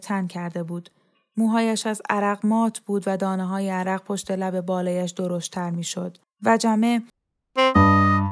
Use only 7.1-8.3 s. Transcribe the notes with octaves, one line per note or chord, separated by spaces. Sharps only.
C4
G2 D#5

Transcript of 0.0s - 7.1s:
تن کرده بود. موهایش از عرق مات بود و دانه های عرق پشت لب بالایش درشتر می شد و جمع